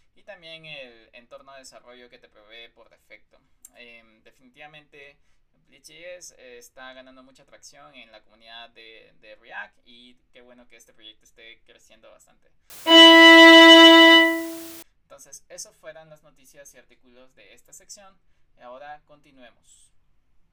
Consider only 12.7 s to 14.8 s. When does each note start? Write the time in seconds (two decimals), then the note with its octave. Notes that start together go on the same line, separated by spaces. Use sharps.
12.88 E4 B5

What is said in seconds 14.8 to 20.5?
Entonces, esas fueron las noticias y artículos de esta sección. Ahora continuemos